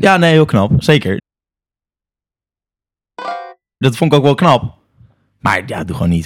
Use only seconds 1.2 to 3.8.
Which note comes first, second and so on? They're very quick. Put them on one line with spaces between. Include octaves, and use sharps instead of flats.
B4 C5 G4 F5 F#4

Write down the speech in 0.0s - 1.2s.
Ja, nee, heel knap. Zeker.